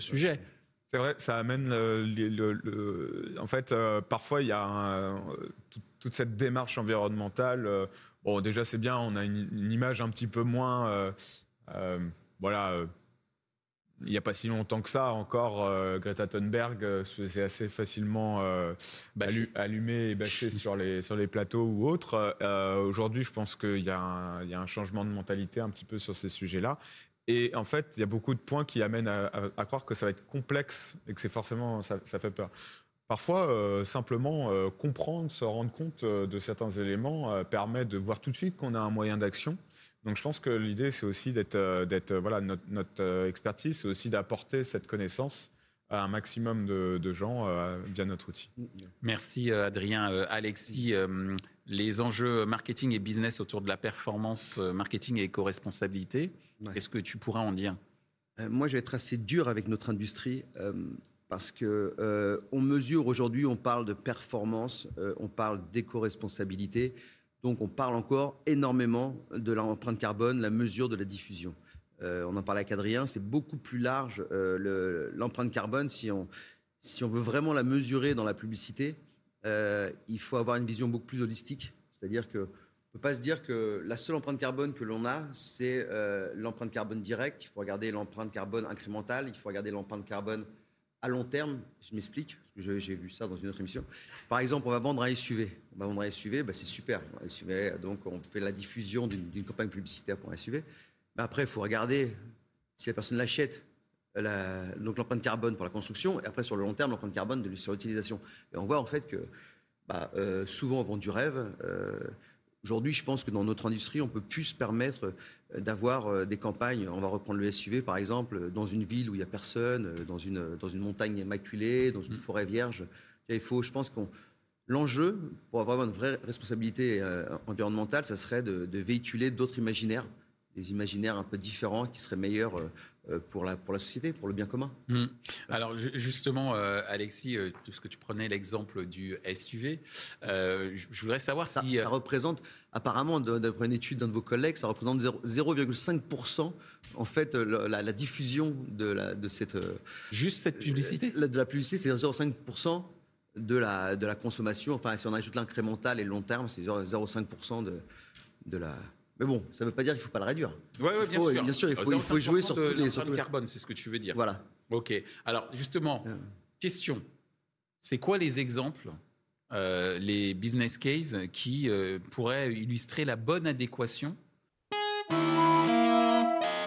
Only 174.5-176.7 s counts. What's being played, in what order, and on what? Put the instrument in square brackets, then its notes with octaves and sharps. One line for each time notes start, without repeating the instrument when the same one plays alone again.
[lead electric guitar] G#4
[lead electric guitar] D#2 D#3 [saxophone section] E4
[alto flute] B5
[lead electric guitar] A#3 [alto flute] F5
[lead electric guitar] A4 D#5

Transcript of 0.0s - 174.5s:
sujet. C'est vrai, ça amène le, en fait, euh, parfois il y a toute cette démarche environnementale. Euh, bon, déjà c'est bien, on a une, image un petit peu moins, euh, voilà. il n'y a pas si longtemps que ça encore, Greta Thunberg se faisait assez facilement allumer et bâcher sur les, sur les plateaux ou autres. Aujourd'hui, je pense qu'il y, y, a un changement de mentalité un petit peu sur ces sujets-là. Et en fait, il y a beaucoup de points qui amènent à, croire que ça va être complexe et que c'est forcément ça, fait peur. Parfois, euh, simplement euh, comprendre, se rendre compte euh, de certains éléments permet de voir tout de suite qu'on a un moyen d'action. Donc, je pense que l'idée, c'est aussi d'être, voilà, notre expertise, c'est aussi d'apporter cette connaissance à un maximum de, gens via notre outil. Merci Adrien. Alexis, les enjeux marketing et business autour de la performance marketing et éco-responsabilité, est-ce que tu pourras en dire? Moi, je vais être assez dur avec notre industrie parce que euh, on mesure aujourd'hui, on parle de performance, euh, on parle d'éco-responsabilité, donc on parle encore énormément de l'empreinte carbone, la mesure de la diffusion. Euh, on en parlait avec Adrien, c'est beaucoup plus large l'empreinte carbone si on veut vraiment la mesurer dans la publicité, il faut avoir une vision beaucoup plus holistique, c'est-à-dire que on peut pas se dire que la seule empreinte carbone que l'on a, c'est l'empreinte carbone directe. Il faut regarder l'empreinte carbone incrémentale. Il faut regarder l'empreinte carbone à long terme, je m'explique, parce que j'ai vu ça dans une autre émission. Par exemple, on va vendre un SUV. On va vendre un SUV, bah c'est super. Donc on fait la diffusion d'une campagne publicitaire pour un SUV. Mais après, il faut regarder si la personne l'achète, donc l'empreinte carbone pour la construction, et après sur le long terme, l'empreinte carbone de, sur l'utilisation. Et on voit en fait que bah, euh, souvent on vend du rêve. Euh, Aujourd'hui, je pense que dans notre industrie, on peut plus se permettre euh, d'avoir des campagnes. On va reprendre le SUV, par exemple, dans une ville où il y a personne, dans une, dans une montagne immaculée, dans une mm. forêt vierge. Il faut, je pense qu'on l'enjeu pour avoir une vraie responsabilité environnementale, ça serait de, de véhiculer d'autres imaginaires des imaginaires un peu différents qui seraient meilleurs euh, euh, pour la, pour la société, pour le bien commun. Hmm. Alors justement, euh, Alexis, ce que tu prenais l'exemple du SUV, je voudrais savoir ça, si... Ça représente, apparemment, d'après une étude d'un de vos collègues, ça représente 0,5% en fait la, diffusion de, la, de cette... Juste cette publicité? De la publicité, c'est 0,5% de la, de la consommation. Enfin, si on ajoute l'incrémental et le long terme, c'est 0,5% de, de la mais bon, ça ne veut pas dire qu'il ne faut pas le réduire. Oui, ouais, bien, sûr. bien sûr. il faut, il faut jouer sur les sur carbone, c'est ce que tu veux dire. Voilà. Ok. Alors justement, question. C'est quoi les exemples, euh, les business cases qui euh, pourraient illustrer la bonne adéquation